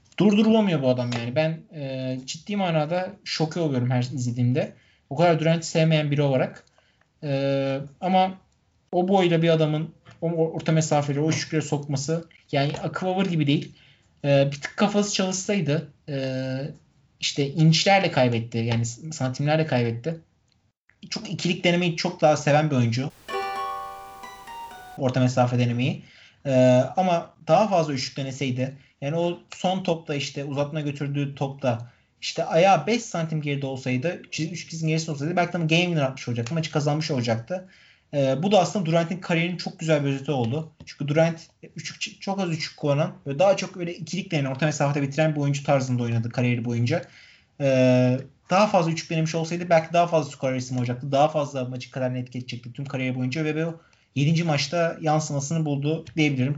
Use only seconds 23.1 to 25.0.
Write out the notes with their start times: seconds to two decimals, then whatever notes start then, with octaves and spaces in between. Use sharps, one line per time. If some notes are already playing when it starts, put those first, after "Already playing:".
23.28 G4 B4 D5 C#6
23.42 D6
23.56 C#6
24.23 B5
24.47 A#5
24.71 F#5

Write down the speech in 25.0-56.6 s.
Orta mesafe denemeyi. Ee, ama daha fazla üçlük deneseydi yani o son topta işte uzatma götürdüğü topta işte ayağı 5 santim geride olsaydı 3 çizgin gerisi olsaydı belki de game winner atmış olacaktı. Maçı kazanmış olacaktı. Ee, bu da aslında Durant'in kariyerinin çok güzel bir özeti oldu. Çünkü Durant üçlük, çok az üçlük kullanan ve daha çok öyle ikilik denen orta mesafede bitiren bir oyuncu tarzında oynadı kariyeri boyunca. Ee, daha fazla üçlük denemiş olsaydı belki daha fazla skor isim olacaktı. Daha fazla maçı kadar etki edecekti tüm kariyeri boyunca ve bu 7. maçta yansımasını buldu diyebilirim.